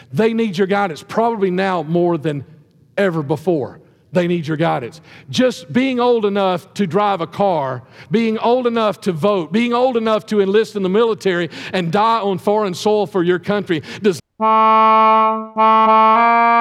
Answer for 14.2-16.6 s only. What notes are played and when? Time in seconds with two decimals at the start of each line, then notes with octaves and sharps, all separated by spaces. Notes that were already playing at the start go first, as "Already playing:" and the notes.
14.41 A3
15.58 A3
15.87 A3
16.15 A#3